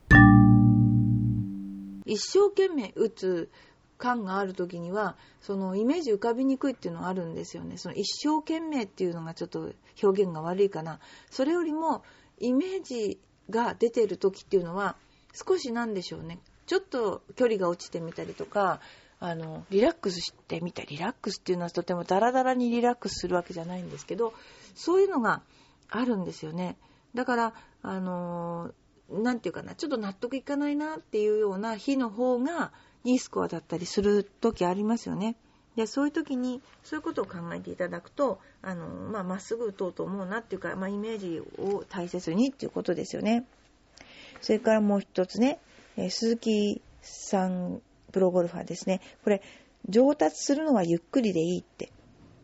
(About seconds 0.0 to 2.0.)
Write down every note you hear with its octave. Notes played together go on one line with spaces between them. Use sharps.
B1 A#2 G3 D4 A6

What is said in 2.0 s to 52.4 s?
一生懸命打つ感がある時には、そのイメージ浮かびにくいっていうのがあるんですよね。その一生懸命っていうのがちょっと表現が悪いかな。それよりも、イメージが出てる時っていうのは、少しなんでしょうね。ちょっと距離が落ちてみたりとか、あの、リラックスしてみたり、リラックスっていうのはとてもダラダラにリラックスするわけじゃないんですけど、そういうのがあるんですよね。だから、あのなんていうかな、ちょっと納得いかないなっていうような日の方が、いいスコアだったりする時ありますよね。で、そういう時に、そういうことを考えていただくと、あの、まあ、まっすぐ打とうと思うなっていうか、まあ、イメージを大切にっていうことですよね。それからもう一つね、え、鈴木さん、プロゴルファーですね。これ、上達するのはゆっくりでいいって